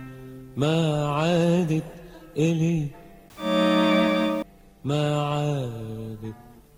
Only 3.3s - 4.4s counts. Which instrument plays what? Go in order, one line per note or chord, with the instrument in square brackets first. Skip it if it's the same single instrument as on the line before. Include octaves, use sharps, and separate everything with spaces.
[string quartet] F#3 A3 D#4 C#5 D6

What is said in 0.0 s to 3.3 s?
ما عادت إلي